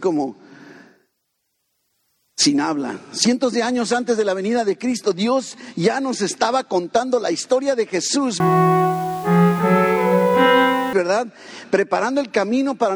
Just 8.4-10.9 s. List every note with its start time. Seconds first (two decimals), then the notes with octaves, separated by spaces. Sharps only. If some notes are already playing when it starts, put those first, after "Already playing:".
Already playing: E3 F#4
9.24 F3 G#4
9.61 F#3 A4
9.97 B4
10.34 C4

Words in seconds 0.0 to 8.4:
como sin habla. Cientos de años antes de la venida de Cristo, Dios ya nos estaba contando la historia de Jesús,